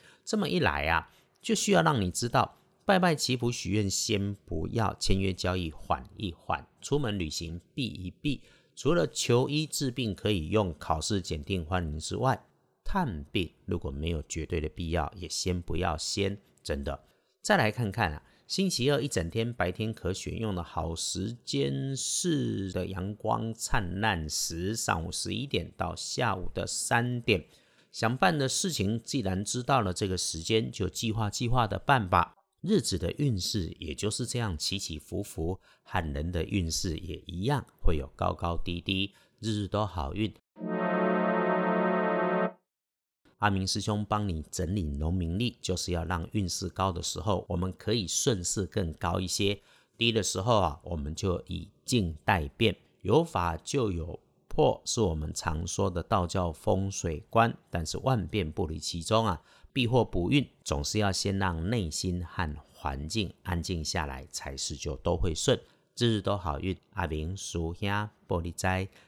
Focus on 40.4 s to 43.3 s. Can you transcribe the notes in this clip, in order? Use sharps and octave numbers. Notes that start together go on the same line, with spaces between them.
F3 F#3 A3 D#4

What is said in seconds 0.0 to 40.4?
这么一来啊，就需要让你知道，拜拜祈福许愿先不要，签约交易缓一缓，出门旅行避一避。除了求医治病可以用考试检定欢迎之外，探病如果没有绝对的必要，也先不要先。真的，再来看看啊，星期二一整天白天可选用的好时间是的阳光灿烂时，上午十一点到下午的三点。想办的事情，既然知道了这个时间，就计划计划的办吧。日子的运势也就是这样起起伏伏，汉人的运势也一样，会有高高低低，日日都好运。